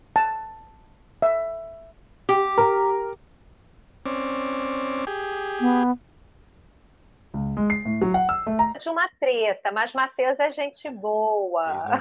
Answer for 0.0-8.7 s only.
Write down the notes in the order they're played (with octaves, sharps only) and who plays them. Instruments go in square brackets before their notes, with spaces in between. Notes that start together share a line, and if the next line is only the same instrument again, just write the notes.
[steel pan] A5
E5
[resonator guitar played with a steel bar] G4
[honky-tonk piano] A#4
[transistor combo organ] C4 C#4 D5
G4 G#4
[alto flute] B3
[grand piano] C#2
G#3
C7
A2
F#3
F#5
E6
A3
A#5